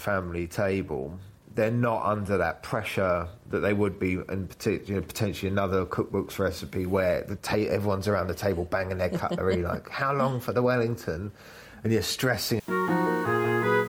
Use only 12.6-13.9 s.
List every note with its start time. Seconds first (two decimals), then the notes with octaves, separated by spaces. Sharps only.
12.68 F#3 F#4 A#4
12.87 F3 D#4 F#4
13.06 A#3
13.25 A#2 F4 G#4
13.44 A#2
13.62 F#3 G#4 B4